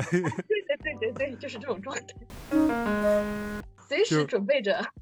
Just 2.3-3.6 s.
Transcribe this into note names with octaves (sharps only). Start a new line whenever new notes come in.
C#4 D#4
A#3
G#3
D#5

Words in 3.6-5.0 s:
随时准备着